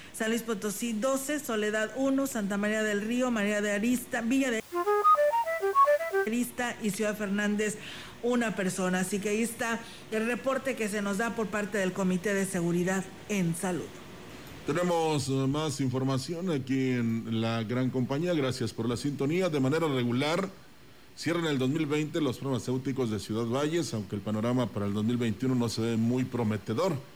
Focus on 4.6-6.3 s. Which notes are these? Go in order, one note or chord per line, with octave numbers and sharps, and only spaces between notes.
F4
G#4
D#6
D5
A#5
E5
G4
C#6
D5
E5
G4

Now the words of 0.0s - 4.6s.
San Luis Potosí 12, Soledad 1, Santa María del Río, María de Arista, Villa de